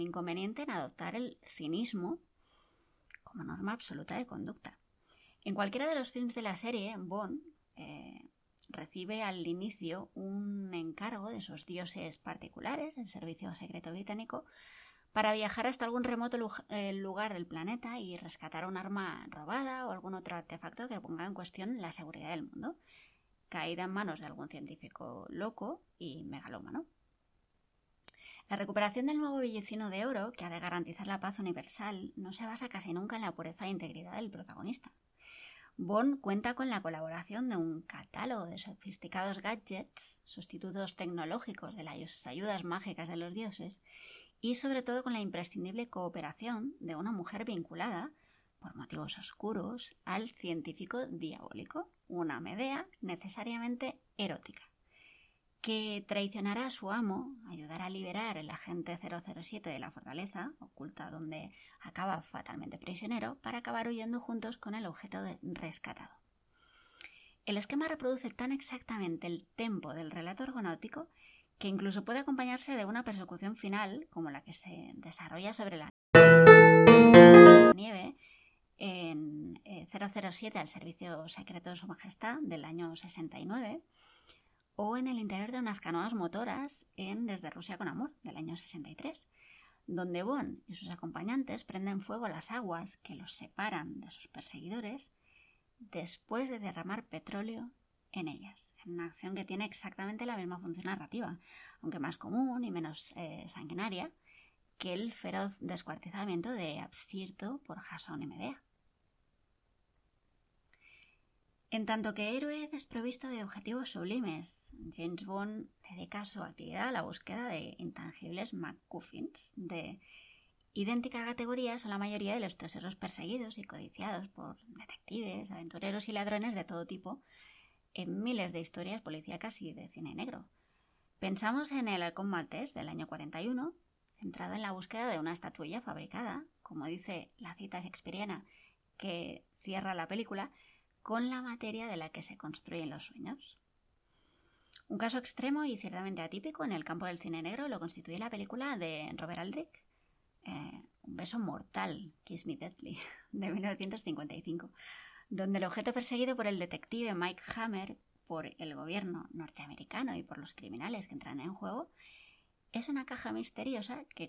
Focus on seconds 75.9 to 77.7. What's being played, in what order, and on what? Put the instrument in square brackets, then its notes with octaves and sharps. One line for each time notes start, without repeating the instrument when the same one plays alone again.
[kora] E3
A4
A#3
F3
G#4
D#4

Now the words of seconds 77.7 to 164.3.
nieve en 007 eh, al servicio secreto de Su Majestad del año 69, o en el interior de unas canoas motoras en Desde Rusia con Amor, del año 63, donde Bond y sus acompañantes prenden fuego a las aguas que los separan de sus perseguidores después de derramar petróleo en ellas, en una acción que tiene exactamente la misma función narrativa, aunque más común y menos eh, sanguinaria que el feroz descuartizamiento de Abstirto por Jason y Medea. En tanto que héroe desprovisto de objetivos sublimes, James Bond dedica su actividad a la búsqueda de intangibles MacGuffins de idéntica categoría son la mayoría de los tesoros perseguidos y codiciados por detectives, aventureros y ladrones de todo tipo en miles de historias policíacas y de cine negro. Pensamos en el halcón maltés del año 41, centrado en la búsqueda de una estatuilla fabricada, como dice la cita shakespeariana que cierra la película, con la materia de la que se construyen los sueños. Un caso extremo y ciertamente atípico en el campo del cine negro lo constituye la película de Robert Aldrich, eh, Un beso mortal, Kiss Me Deadly, de 1955, donde el objeto perseguido por el detective Mike Hammer, por el gobierno norteamericano y por los criminales que entran en juego, es una caja misteriosa que